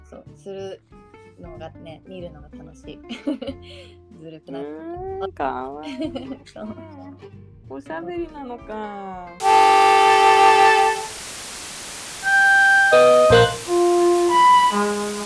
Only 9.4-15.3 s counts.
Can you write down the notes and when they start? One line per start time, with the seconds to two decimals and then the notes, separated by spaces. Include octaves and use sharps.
9.42 G4 A4
12.25 G5
12.93 B3 D#5
13.30 A#1 A#3 C5 F#6
13.67 F4
14.30 B5
14.73 G#3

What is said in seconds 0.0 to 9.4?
そうするのがね見るのが楽しい。ずるくうなって。かわいい。おしゃべりなのか。